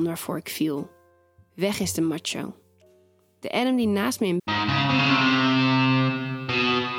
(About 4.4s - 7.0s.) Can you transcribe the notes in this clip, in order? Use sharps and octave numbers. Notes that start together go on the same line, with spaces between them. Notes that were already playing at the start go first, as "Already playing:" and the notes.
G#2
C#3
C3
C#3
C3
B2